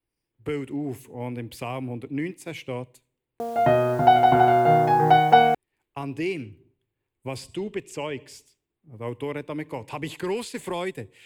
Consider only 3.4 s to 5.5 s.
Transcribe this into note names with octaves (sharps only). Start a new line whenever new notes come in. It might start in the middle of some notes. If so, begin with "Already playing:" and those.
Already playing: A#3
F5
B2 D#5
B2 F5
F#5
F5
F#5
B2 F5
F#5
F5
D#3 F5
G#5
D#3
F#5
A#3 F#5